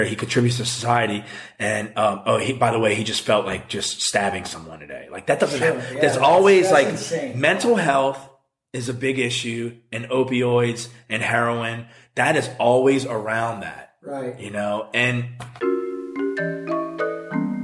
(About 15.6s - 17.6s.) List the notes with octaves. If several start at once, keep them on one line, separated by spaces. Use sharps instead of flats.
C#4 F4 F#4 A#4
C#4 G4
E3 D5 D#5 G6 A6
E4 D#5 E5 C#6
A4 B4 D5 D#5 D#6 F#6
E3 G3 A#3 B3 C#4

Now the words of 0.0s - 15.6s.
He contributes to society. And um, oh, he, by the way, he just felt like just stabbing someone today. Like that doesn't Sure, happen. yeah, There's always like insane. mental health is a big issue, and opioids and heroin. That is always around that right. you know and